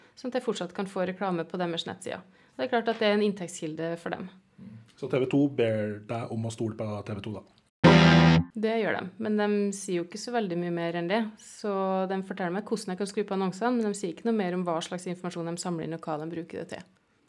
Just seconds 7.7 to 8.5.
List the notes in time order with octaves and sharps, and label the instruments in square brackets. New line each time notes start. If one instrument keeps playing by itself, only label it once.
[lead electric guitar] E2 [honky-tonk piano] F3 G3